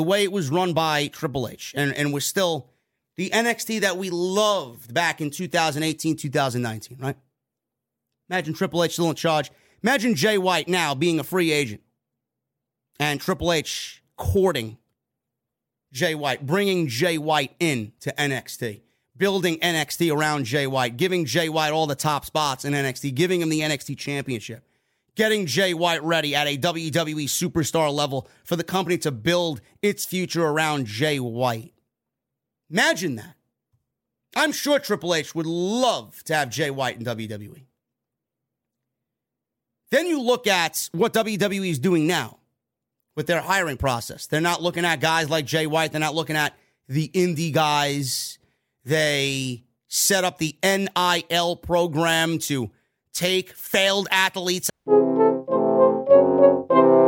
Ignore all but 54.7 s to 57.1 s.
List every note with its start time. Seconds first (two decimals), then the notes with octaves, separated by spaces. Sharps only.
54.88 C3 E3 C4 G#4
55.18 A4
55.48 C3 E3 A3 C4 C5
55.79 C5
56.09 F#2 C#3 F#3 C4 C#5
56.39 C#5
56.69 C3 E3 C4 C5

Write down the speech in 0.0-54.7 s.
way it was run by Triple H, and, and we're still the NXT that we loved back in 2018, 2019, right? Imagine Triple H still in charge. Imagine Jay White now being a free agent and Triple H courting Jay White, bringing Jay White in to NXT, building NXT around Jay White, giving Jay White all the top spots in NXT, giving him the NXT championship, getting Jay White ready at a WWE superstar level for the company to build its future around Jay White. Imagine that. I'm sure Triple H would love to have Jay White in WWE. Then you look at what WWE is doing now with their hiring process. They're not looking at guys like Jay White, they're not looking at the indie guys. They set up the NIL program to take failed athletes